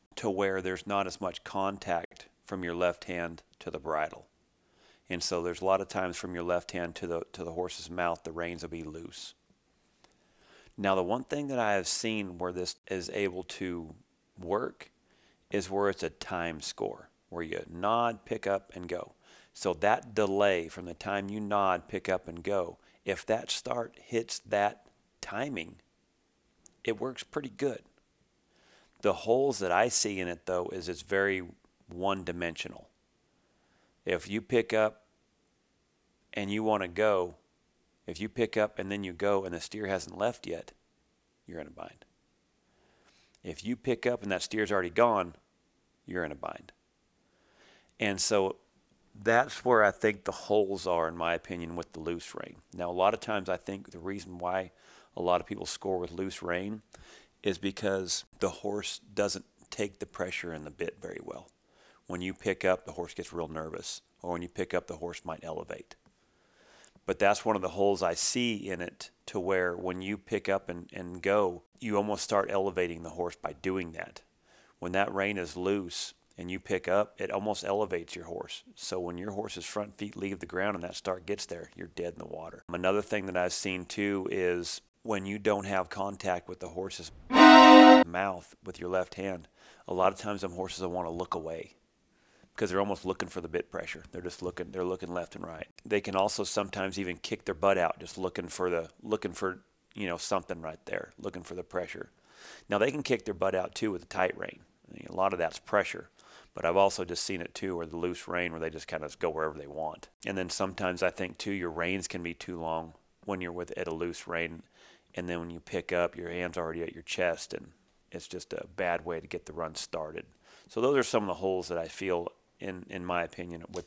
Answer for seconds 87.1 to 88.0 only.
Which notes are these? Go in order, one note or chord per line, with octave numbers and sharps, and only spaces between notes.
C4 D#4 E5 F#5 A#5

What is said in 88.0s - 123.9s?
mouth with your left hand, a lot of times them horses will want to look away because they're almost looking for the bit pressure. They're just looking they're looking left and right. They can also sometimes even kick their butt out just looking for the looking for, you know, something right there, looking for the pressure. Now they can kick their butt out too with a tight rein. I mean, a lot of that's pressure. But I've also just seen it too where the loose rein where they just kind of go wherever they want. And then sometimes I think too your reins can be too long when you're with at a loose rein and then when you pick up, your hand's already at your chest, and it's just a bad way to get the run started. So those are some of the holes that I feel, in in my opinion, with